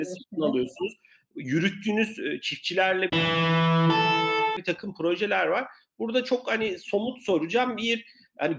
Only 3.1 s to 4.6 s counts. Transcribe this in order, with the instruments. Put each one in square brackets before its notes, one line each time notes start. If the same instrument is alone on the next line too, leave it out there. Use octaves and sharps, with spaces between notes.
[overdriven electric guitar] E3
A4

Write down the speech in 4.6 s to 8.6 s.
bir takım projeler var. Burada çok hani somut soracağım bir yani